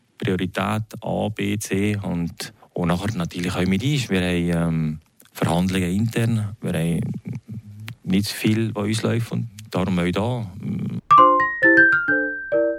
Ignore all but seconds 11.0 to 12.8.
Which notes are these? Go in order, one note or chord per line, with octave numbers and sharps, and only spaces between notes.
D6
D4 F4 C5 C6
A#6
E4 G4 C5 A6
G6
F6
D4 A4 C5 G6
E4 A#4 D5